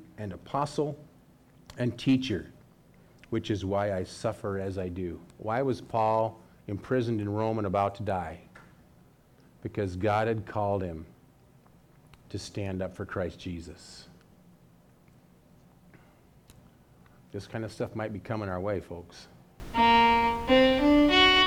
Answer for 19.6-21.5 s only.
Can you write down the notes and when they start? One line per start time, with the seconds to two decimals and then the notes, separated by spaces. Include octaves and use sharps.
19.75 A#3
20.48 C4
20.80 D4
21.10 F#4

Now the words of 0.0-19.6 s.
and apostle and teacher, which is why I suffer as I do. Why was Paul imprisoned in Rome and about to die? Because God had called him to stand up for Christ Jesus. This kind of stuff might be coming our way, folks.